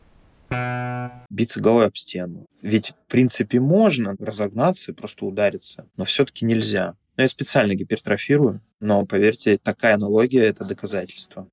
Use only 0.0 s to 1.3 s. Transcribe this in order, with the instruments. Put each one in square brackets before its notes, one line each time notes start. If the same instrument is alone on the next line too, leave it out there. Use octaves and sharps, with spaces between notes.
[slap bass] B2